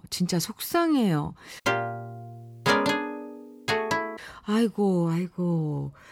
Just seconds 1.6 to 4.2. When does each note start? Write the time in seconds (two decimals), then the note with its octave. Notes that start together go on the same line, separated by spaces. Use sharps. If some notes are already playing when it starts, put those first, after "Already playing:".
1.66 A#2 F4 G4
2.66 G#3 B3 C#4 G#4 A#4 D5
2.86 D4 G#4
3.68 A3 F#4 G#4
3.91 E4